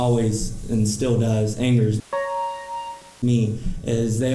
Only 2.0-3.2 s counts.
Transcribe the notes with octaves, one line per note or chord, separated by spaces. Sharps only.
C#5 A#5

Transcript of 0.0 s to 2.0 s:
always and still does angers